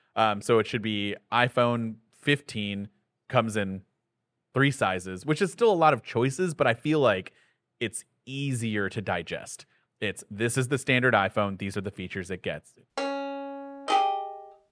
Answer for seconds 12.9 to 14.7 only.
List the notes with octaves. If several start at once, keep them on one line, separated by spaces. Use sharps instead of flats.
C#4
G4 G#4 D#5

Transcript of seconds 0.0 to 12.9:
Um, so it should be iPhone 15 comes in three sizes, which is still a lot of choices, but I feel like it's easier to digest. It's this is the standard iPhone. These are the features it gets,